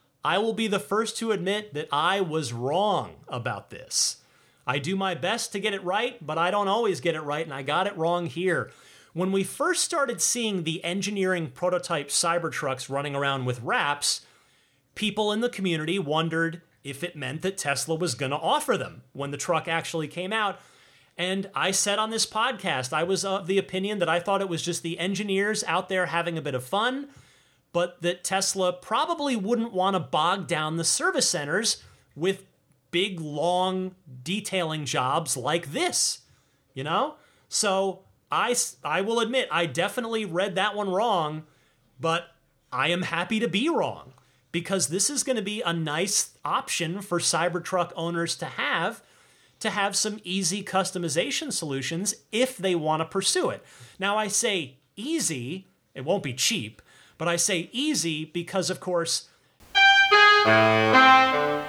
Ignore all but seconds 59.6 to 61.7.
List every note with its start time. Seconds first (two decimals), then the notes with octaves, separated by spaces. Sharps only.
59.76 G5
60.11 G#4
60.45 A2
60.93 C4
61.31 D3